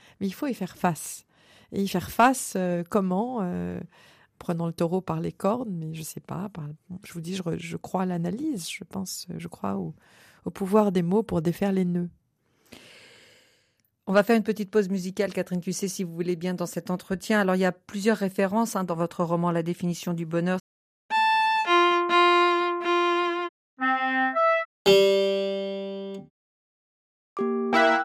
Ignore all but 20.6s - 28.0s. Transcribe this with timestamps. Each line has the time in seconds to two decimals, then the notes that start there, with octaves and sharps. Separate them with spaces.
21.11 A5
21.67 F4
22.10 F4
22.82 F4
23.80 C4
24.34 E5
24.86 G3
27.37 A#3 G4 D6
27.73 A#3 E4 E5 G5 E6 F#6